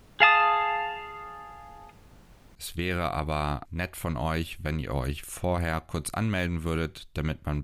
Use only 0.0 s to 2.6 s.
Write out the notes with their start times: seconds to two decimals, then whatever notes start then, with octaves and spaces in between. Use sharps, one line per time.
0.20 G#4 F5 A5 D#6